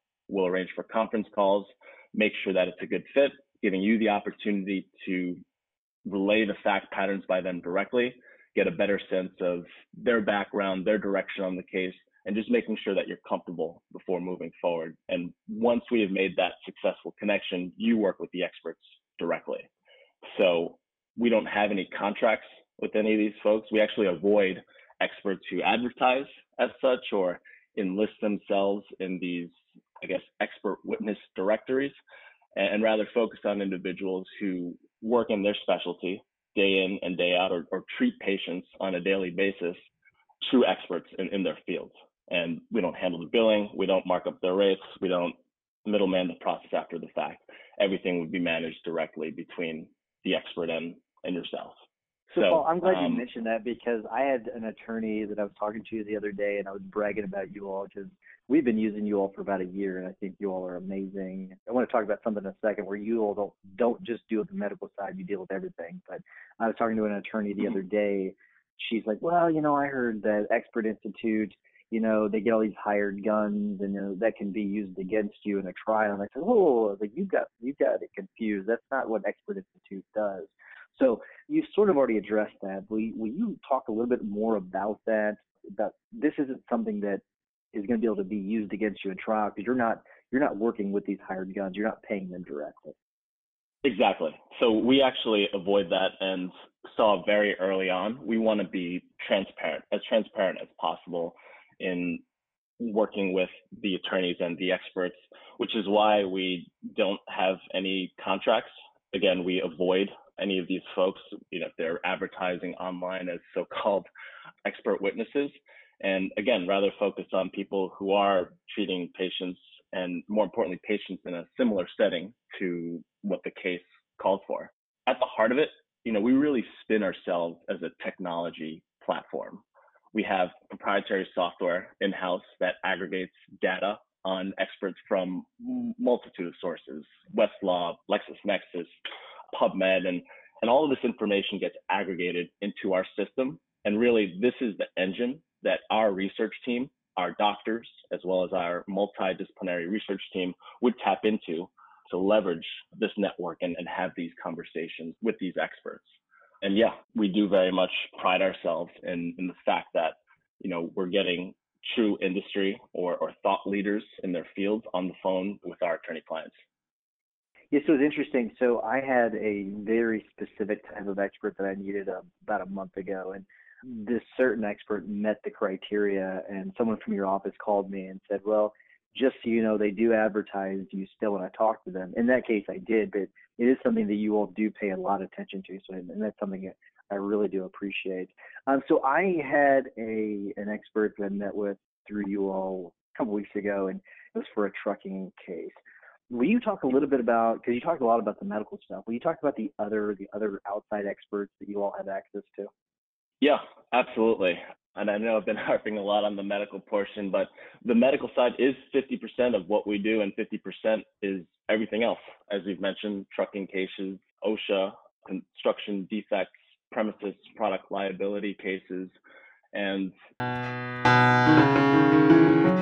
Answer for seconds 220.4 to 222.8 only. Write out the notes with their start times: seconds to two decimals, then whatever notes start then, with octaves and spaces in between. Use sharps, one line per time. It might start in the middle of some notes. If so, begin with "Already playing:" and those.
Already playing: B2
221.05 B2
221.46 D#3
221.57 C#3
221.76 C#3
221.93 D#3
222.12 D#3
222.30 E3
222.47 E3
222.64 F#3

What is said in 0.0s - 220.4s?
We'll arrange for conference calls, make sure that it's a good fit, giving you the opportunity to relay the fact patterns by them directly, get a better sense of their background, their direction on the case, and just making sure that you're comfortable before moving forward. And once we have made that successful connection, you work with the experts directly. So we don't have any contracts with any of these folks. We actually avoid experts who advertise as such or enlist themselves in these, I guess, expert witness directories and, rather focus on individuals who work in their specialty day in and day out or, or treat patients on a daily basis, true experts in, in their fields. And we don't handle the billing, we don't mark up their rates, we don't middleman the process after the fact. Everything would be managed directly between the expert and, and yourself. So, Paul, I'm glad um, you mentioned that because I had an attorney that I was talking to the other day, and I was bragging about you all because we've been using you all for about a year, and I think you all are amazing. I want to talk about something in a second where you all don't don't just deal with the medical side; you deal with everything. But I was talking to an attorney the other day. She's like, "Well, you know, I heard that Expert Institute." you know, they get all these hired guns and you know, that can be used against you in a trial. And I said, oh, like you got you got it confused. That's not what Expert Institute does. So sort of already addressed that. Will you, will you talk a little bit more about that? About this isn't something that is going to be able to be used against you in trial because you're not you're not working with these hired guns. You're not paying them directly. Exactly. So we actually avoid that and saw very early on. We want to be transparent, as transparent as possible in working with the attorneys and the experts, which is why we don't have any contracts. Again, we avoid any of these folks, you know, if they're advertising online as so-called expert witnesses. And again, rather focus on people who are treating patients and more importantly, patients in a similar setting to what the case calls for. At the heart of it, you know, we really spin ourselves as a technology platform. We have proprietary software in house that aggregates data on experts from multitude of sources, Westlaw, LexisNexis, PubMed, and, and all of this information gets aggregated into our system. And really, this is the engine that our research team, our doctors, as well as our multidisciplinary research team would tap into to leverage this network and, and have these conversations with these experts. And yeah, we do very much pride ourselves in, in the fact that, you know, we're getting true industry or, or thought leaders in their fields on the phone with our attorney clients. Yes, it was interesting. So I had a very specific type of expert that I needed uh, about a month ago, and this certain expert met the criteria. And someone from your office called me and said, "Well, just so you know, they do advertise you still when I talk to them." In that case, I did, but it is something that you all do pay a lot of attention to. So, and that's something that I really do appreciate. Um, so I had a an expert that I met with through you all a couple weeks ago, and it was for a trucking case. Will you talk a little bit about because you talked a lot about the medical stuff? Will you talk about the other the other outside experts that you all have access to? Yeah, absolutely. And I know I've been harping a lot on the medical portion, but the medical side is 50% of what we do, and 50% is everything else. As we've mentioned, trucking cases, OSHA, construction defects, premises product liability cases. And,